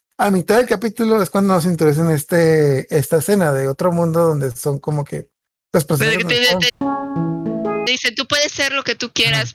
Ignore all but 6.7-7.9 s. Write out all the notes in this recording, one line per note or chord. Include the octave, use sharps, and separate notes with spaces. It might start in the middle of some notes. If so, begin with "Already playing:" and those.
C#4
E3
A3
G#4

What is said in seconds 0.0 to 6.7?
a mitad del capítulo es cuando nos introducen este, esta escena de otro mundo donde son como que Pero que no te,